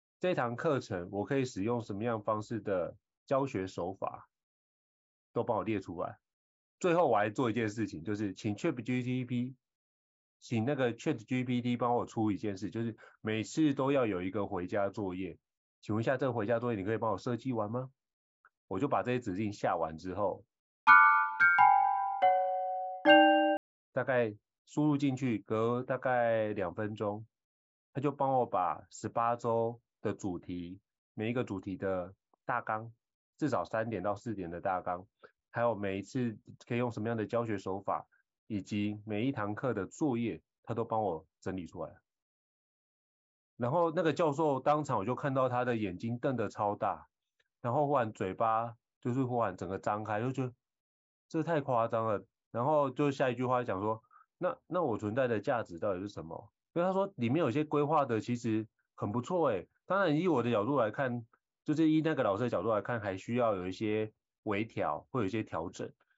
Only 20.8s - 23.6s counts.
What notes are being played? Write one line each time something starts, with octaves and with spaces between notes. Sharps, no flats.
A5 B5 D6 F6 F#6 C#7
F6 G6 C#7
G5 G#5 B5
C#5 F#5
D#4 D5 G5 G6 F7